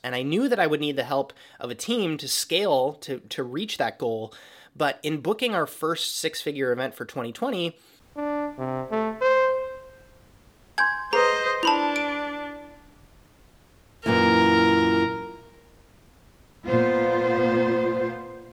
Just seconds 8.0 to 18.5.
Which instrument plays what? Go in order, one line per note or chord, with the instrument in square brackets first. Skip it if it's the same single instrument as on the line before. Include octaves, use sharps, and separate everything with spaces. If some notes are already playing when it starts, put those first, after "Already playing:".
[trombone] D4
C3
A3
C5
[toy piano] G#5 C6 [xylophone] G6 G#6
[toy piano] G#4 B4 [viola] C5 D#5 [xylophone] A#5
[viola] D4 [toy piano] E4 [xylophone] A5 B5 F7
[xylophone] D7
[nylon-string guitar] F#2 A#2 E3 [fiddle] A#4
[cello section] A#2 B3 F4 C5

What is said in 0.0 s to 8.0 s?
And I knew that I would need the help of a team to scale to, to reach that goal. But in booking our first six figure event for 2020,